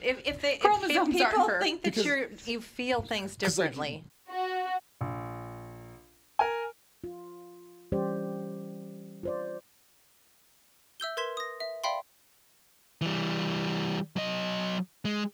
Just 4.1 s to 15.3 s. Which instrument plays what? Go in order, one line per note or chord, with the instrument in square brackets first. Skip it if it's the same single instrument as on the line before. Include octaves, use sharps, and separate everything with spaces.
[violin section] F#4
[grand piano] A#1
A#4 G#5
[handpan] F4
E3 G3 C#4 G4 C5 D5
F4 C5 D5
[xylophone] E5 E6 G6 G7
A#4 B4 C6 G#6 B6 E7
D#6 A#6
E5
D5 E5 F5 G5 B5 C6
[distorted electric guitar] E3 G3
F#3 D#5
G#3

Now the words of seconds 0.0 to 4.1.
If if they if, if people think that Because- you're you feel things like, differently,